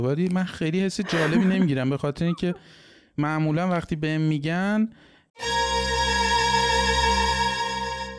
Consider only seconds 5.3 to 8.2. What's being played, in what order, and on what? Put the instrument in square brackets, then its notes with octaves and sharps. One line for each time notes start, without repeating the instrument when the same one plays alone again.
[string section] C2 A#4 C5 A#5 G#6